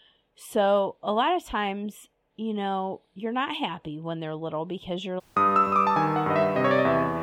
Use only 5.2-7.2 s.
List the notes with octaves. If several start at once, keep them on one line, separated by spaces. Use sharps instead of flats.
G2 D#6
E6
G2
D#6
D6
A5
D#3 G#5
F#5
G2 D#5
E5
C3 D#5
C#5
D5
D#5
E2 E5